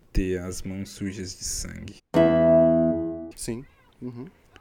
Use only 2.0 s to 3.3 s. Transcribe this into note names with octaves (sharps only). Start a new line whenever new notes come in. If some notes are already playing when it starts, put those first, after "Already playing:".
E2 E4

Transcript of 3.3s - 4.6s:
Sim. Uhum.